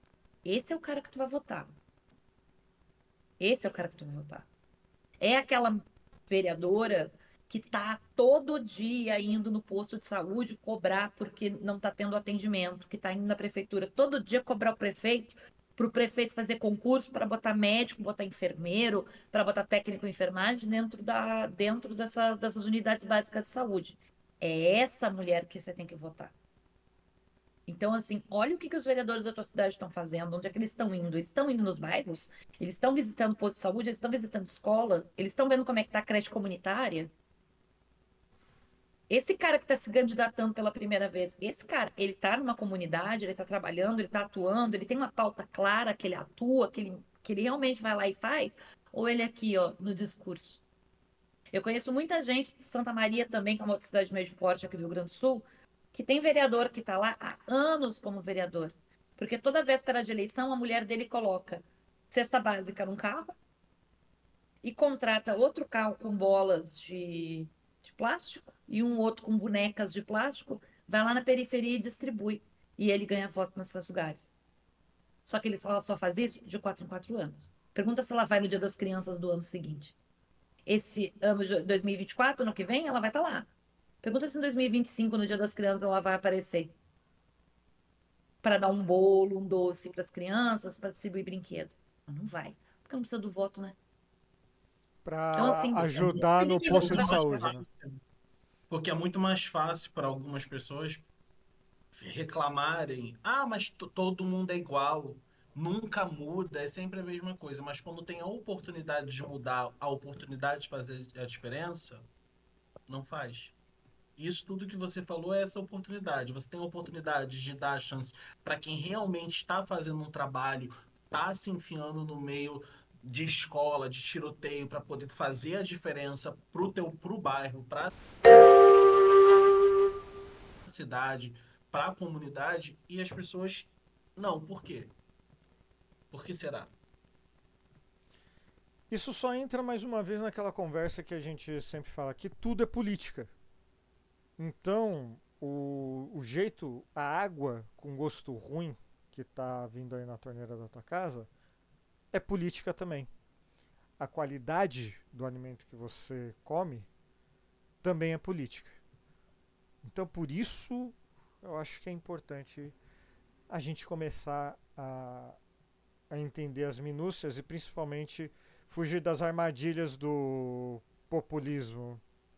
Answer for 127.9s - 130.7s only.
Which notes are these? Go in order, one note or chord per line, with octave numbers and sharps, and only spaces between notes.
G4 A#4 C5 F5